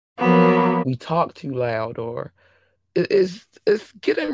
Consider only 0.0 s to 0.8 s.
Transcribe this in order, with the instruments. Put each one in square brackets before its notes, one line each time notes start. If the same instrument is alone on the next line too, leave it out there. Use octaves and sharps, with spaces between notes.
[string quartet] F3 F#3 A#3 B3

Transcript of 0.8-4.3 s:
we talk too loud or it's it's getting